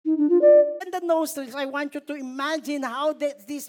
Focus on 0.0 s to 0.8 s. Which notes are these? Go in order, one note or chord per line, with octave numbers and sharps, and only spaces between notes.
D#4
D4
F4
D5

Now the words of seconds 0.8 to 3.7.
and the nostrils. I want you to imagine how these